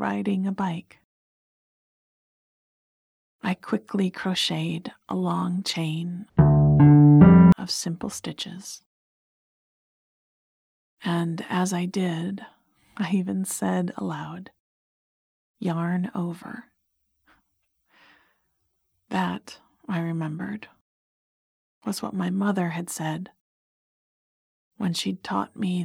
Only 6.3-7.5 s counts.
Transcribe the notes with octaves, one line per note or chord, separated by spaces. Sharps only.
D2
D3
F2 G3